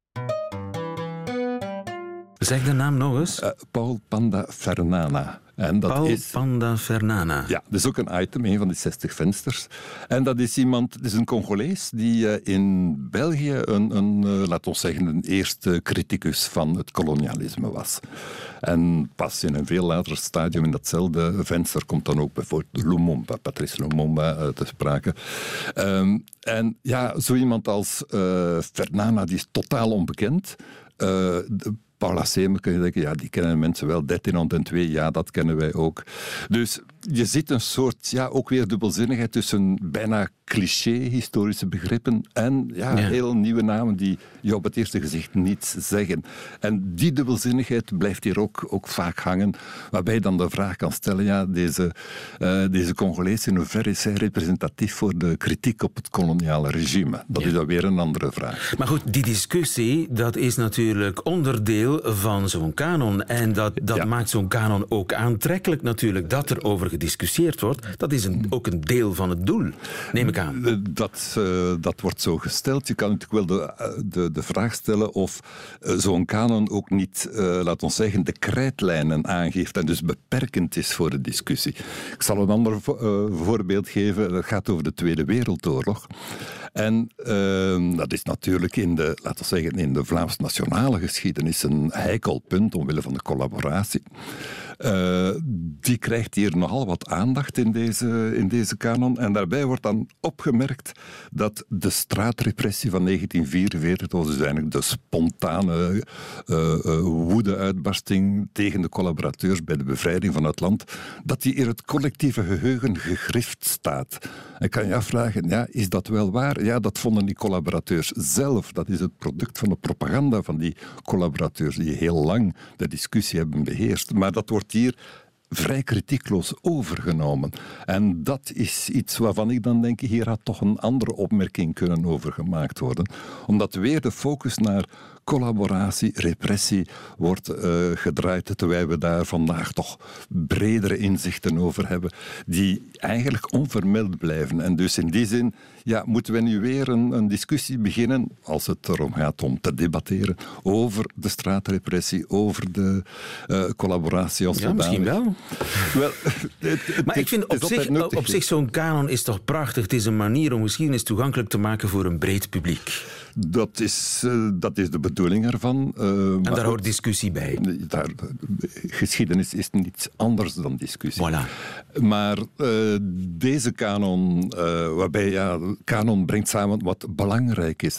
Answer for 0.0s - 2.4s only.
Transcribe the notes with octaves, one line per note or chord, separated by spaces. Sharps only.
B2
D#5
G2
E3
E3
B3
G3
F4